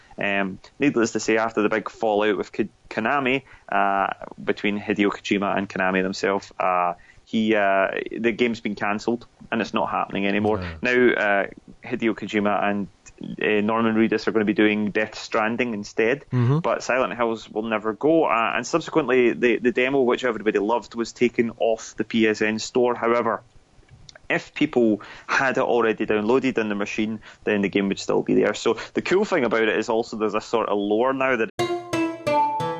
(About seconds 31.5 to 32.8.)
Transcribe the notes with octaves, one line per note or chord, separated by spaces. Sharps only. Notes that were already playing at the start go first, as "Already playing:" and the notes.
F4
E4
D4
E3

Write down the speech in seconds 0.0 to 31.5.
Um, needless to say, after the big fallout with K- Konami, uh, between Hideo Kojima and Konami themselves, uh, he uh, the game's been cancelled and it's not happening anymore. Yeah. Now uh, Hideo Kojima and uh, Norman Reedus are going to be doing Death Stranding instead, Mhm. but Silent Hills will never go. Uh, and subsequently, the the demo, which everybody loved, was taken off the PSN store. However, if people had it already downloaded on the machine, then the game would still be there. So the cool thing about it is also there's a sort of lore now that